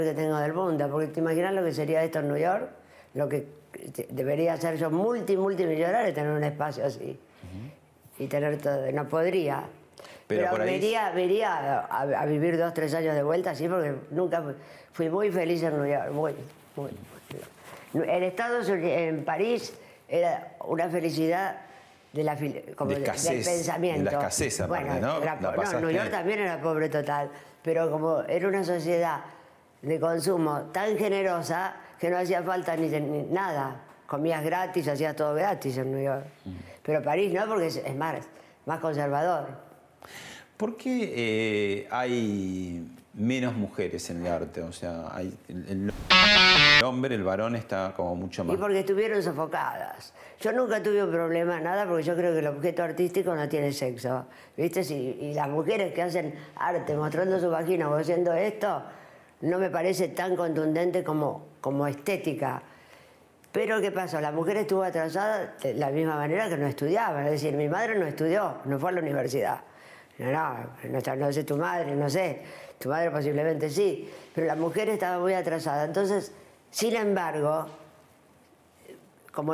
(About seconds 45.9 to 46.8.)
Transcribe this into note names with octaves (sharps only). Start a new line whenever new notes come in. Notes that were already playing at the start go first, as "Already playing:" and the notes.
F#3
G#3
F#3
D3